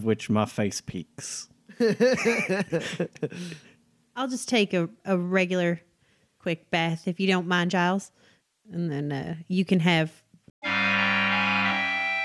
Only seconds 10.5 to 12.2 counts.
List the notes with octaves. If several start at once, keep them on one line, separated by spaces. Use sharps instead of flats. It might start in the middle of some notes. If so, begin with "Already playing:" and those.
G#2 G3 C#4 F5 G#5
G5 A#5
F5 G#5
E5 G5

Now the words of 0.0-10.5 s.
which my face peeks. I'll just take a, a regular quick bath if you don't mind, Giles. And then uh, you can have